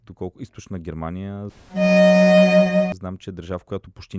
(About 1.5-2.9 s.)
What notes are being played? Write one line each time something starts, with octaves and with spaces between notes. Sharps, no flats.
F#3 D#5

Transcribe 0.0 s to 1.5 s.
доколко източна Германия,